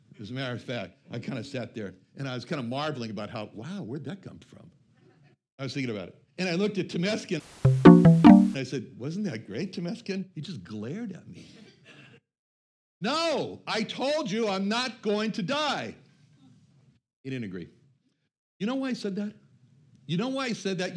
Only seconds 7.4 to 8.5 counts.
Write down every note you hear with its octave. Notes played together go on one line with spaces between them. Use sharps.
C3
F3 A#3 D4 F#4
E3
G3 A#3 D4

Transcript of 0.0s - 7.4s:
As a matter of fact, I kind of sat there and I was kind of marveling about how, wow, where'd that come from? I was thinking about it. And I looked at Temesgen.